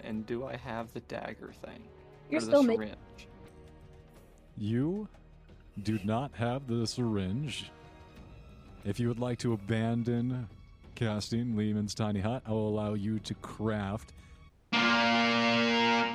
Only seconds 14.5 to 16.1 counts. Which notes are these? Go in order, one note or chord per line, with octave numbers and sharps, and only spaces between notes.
A#3 F4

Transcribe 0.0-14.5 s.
And do I have the dagger thing? You're Or the still making- syringe? You do not have the syringe. If you would like to abandon casting Leomund's Tiny Hut, I will allow you to craft